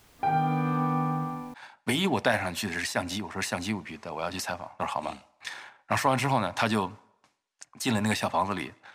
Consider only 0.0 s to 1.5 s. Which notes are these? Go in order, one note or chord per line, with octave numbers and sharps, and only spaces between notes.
D#3 B3 D4 A#4 G5